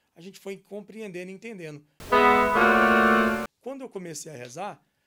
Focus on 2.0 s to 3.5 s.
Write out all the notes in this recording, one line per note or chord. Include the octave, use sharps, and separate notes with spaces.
G#3 B3 E5
A3 A#3 F4 F#4 C#5 D5